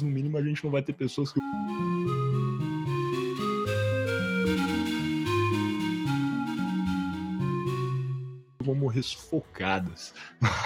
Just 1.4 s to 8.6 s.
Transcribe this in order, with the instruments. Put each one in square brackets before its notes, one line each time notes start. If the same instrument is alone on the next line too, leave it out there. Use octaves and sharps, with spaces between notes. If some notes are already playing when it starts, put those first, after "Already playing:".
Already playing: [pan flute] C#4
[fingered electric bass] G#3
[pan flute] F4
[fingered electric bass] F3
[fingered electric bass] C3 [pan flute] G#4
[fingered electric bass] G#3 [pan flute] F#4
[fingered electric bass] D#3 [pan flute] D#4
[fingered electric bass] C#3 [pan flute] F4
[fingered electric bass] C4 [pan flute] F#4
[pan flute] F#4
[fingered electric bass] G#3 [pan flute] G#4
[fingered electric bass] G#2 [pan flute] C5
[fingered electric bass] C4
[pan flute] A#4
[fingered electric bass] F#3
[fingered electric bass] F2 [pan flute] D#4
[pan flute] C#4
D#4
[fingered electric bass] A#3
[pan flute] D#4
[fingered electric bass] D#3
[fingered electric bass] G#2 [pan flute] F4
[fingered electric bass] G#3 [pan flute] D#4
[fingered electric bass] F3 [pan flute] D#4
[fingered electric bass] C#3 [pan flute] C#4
[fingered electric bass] A#3
[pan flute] D#4
[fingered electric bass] F#3 [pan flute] C#4
[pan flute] D#4
[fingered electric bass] F2 [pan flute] C#4
[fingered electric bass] F#3 [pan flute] D#4
[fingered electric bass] C#3 [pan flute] F4
[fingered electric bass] C3 [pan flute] F#4